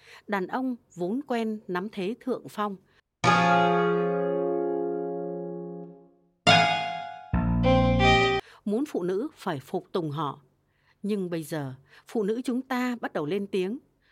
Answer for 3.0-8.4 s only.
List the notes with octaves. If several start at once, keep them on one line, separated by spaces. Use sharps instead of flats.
F3 C#4 G#4
F5 F#5 G#5
A#1
C4
G4 D#5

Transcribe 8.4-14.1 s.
muốn phụ nữ phải phục tùng họ. Nhưng bây giờ, phụ nữ chúng ta bắt đầu lên tiếng.